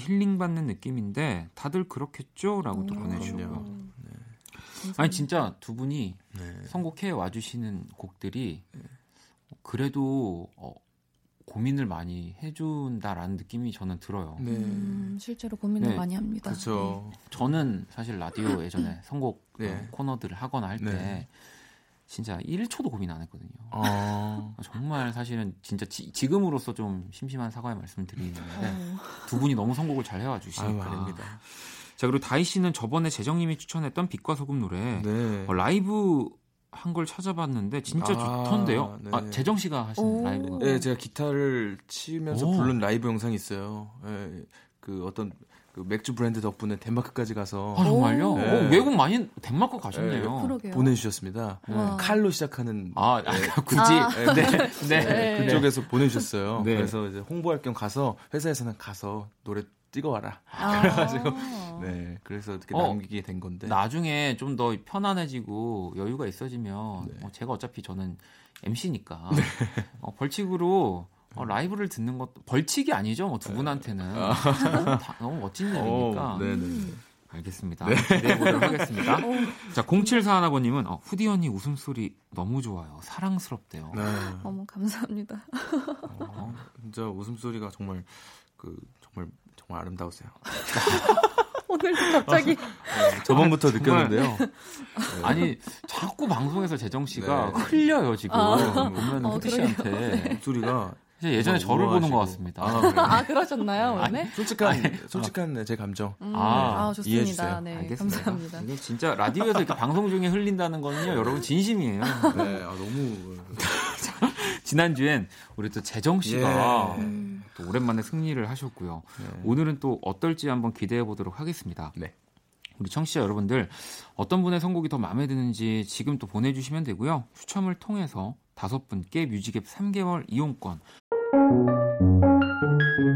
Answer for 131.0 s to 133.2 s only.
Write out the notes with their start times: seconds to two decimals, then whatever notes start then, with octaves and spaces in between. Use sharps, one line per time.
131.12 A#4
131.33 C#4
131.50 B2
131.68 D5
132.00 F#2
132.22 C#4
132.42 F6
132.62 D3
132.80 G#6
132.98 C#3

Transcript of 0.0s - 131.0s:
힐링받는 느낌인데 다들 그렇겠죠? 라고 또 보내주셨고요. 네. 아니 진짜 두 분이 네. 선곡해 와주시는 곡들이 네. 그래도 어, 고민을 많이 해준다라는 느낌이 저는 들어요. 네. 음, 실제로 고민을 네. 많이 합니다. 그렇죠. 저는 사실 라디오 예전에 선곡 네. 어, 코너들을 하거나 할때 네. 진짜 1초도 고민 안 했거든요. 어. 정말 사실은 진짜 지, 금으로서 좀 심심한 사과의 말씀을 드리는데 두 분이 너무 선곡을 잘 해와 주시니까. 아닙니다. 자 그리고 다희 씨는 저번에 재정님이 추천했던 빛과 소금 노래 네. 어, 라이브 한걸 찾아봤는데 진짜 아, 좋던데요. 네. 아 재정 씨가 하신 오. 라이브. 네, 제가 기타를 치면서 오. 부른 라이브 영상이 있어요. 예, 그 어떤 그 맥주 브랜드 덕분에 덴마크까지 가서 아 정말요? 오. 오, 네. 외국 많이 덴마크 가셨네요. 그러게요. 보내주셨습니다. 와. 칼로 시작하는 아, 아, 네, 굳이 아. 네, 네. 네. 그쪽에서 보내주셨어요. 네. 그래서 이제 홍보할 겸 가서 회사에서는 가서 노래 찍어와라. 아. 그래가지고 네, 그래서 어떻게 어, 남기게 된 건데. 나중에 좀더 편안해지고 여유가 있어지면 네. 어, 제가 어차피 저는 MC니까 어, 벌칙으로 어, 라이브를 듣는 것도 벌칙이 아니죠. 뭐두 분한테는 다, 너무 멋진 일이니까. 어, 네네. 알겠습니다. 기대해 보도록 하겠습니다. 자, 0741아버님은 어, 후디 언니 웃음소리 너무 좋아요. 사랑스럽대요. 네. 어머 감사합니다. 어, 진짜 웃음소리가 정말 그 정말 정말 아름다우세요. 오늘도 갑자기 네, 저번부터 아. 느꼈는데요. 아니, 자꾸 방송에서 재정 씨가 네. 흘려요, 지금. 보면 어, 후디 씨한테. 목소리가 이제 예전에 저를 보는 우아하시고. 것 같습니다. 아, 그래요? 아 그러셨나요 오늘? 솔직한 솔직한 네, 제 감정. 음, 아, 아, 좋습니다. 주세요. 네 알겠습니다. 감사합니다. 이게 진짜 라디오에서 이렇게 방송 중에 흘린다는 거는요, 여러분 진심이에요. 네, 아, 너무 지난 주엔 우리 또 재정 씨가 예. 또 오랜만에 승리를 하셨고요. 네. 오늘은 또 어떨지 한번 기대해 보도록 하겠습니다. 네. 우리 청취자 여러분들 어떤 분의 선곡이 더 마음에 드는지 지금 또 보내주시면 되고요. 추첨을 통해서 다섯 분께 뮤직앱 3개월 이용권